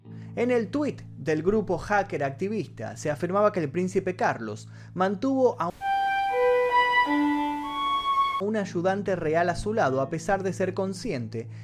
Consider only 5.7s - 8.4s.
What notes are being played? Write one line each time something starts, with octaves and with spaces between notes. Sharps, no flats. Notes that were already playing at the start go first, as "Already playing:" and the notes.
G5
B4
B5
D4
C#6